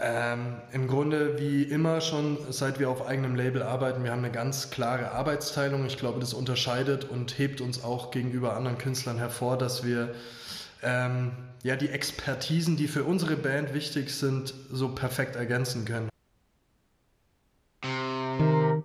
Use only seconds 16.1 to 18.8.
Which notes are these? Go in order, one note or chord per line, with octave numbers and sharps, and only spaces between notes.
C3
D#3 A#4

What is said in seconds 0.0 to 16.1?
Ähm, Im Grunde wie immer schon, seit wir auf eigenem Label arbeiten, wir haben eine ganz klare Arbeitsteilung. Ich glaube, das unterscheidet und hebt uns auch gegenüber anderen Künstlern hervor, dass wir ähm, ja, die Expertisen, die für unsere Band wichtig sind, so perfekt ergänzen können.